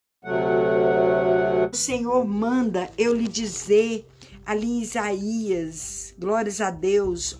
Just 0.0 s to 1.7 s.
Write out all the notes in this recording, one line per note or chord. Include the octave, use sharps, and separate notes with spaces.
D2 C3 F#3 A3 F#5